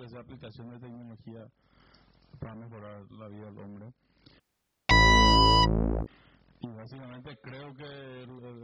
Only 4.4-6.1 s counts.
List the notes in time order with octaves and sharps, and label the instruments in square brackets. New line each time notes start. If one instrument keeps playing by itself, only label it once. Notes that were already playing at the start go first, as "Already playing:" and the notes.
[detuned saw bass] A1 [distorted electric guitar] B5